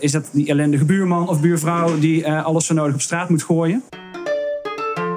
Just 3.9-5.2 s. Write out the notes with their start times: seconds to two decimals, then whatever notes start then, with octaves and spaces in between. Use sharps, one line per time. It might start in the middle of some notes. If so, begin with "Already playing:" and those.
3.93 F#3
4.14 F4
4.26 D5
4.65 G#4
4.78 A4
4.96 F3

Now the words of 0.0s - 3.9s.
Is dat die ellendige buurman of buurvrouw die eh, alles zo nodig op straat moet gooien?